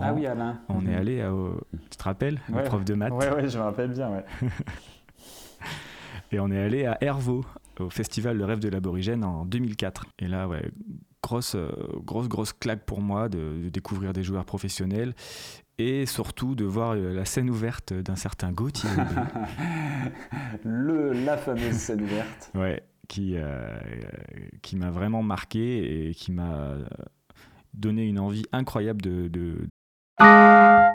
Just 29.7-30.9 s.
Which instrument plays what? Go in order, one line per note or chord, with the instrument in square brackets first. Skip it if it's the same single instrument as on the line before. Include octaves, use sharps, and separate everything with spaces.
[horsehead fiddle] G#3 [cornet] F5 [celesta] A5 A#6 [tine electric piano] D6 D#6 F#6